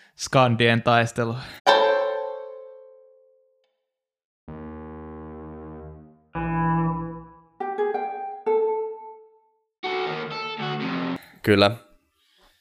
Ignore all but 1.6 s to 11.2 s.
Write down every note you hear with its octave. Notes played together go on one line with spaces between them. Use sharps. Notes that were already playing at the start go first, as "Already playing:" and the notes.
A4 C5 C#5 G5
D#2
A#1 E3
G4
G#4
G5
A4
F#4 A4
D#2 D#3
A4
D2 F#4
F2 C3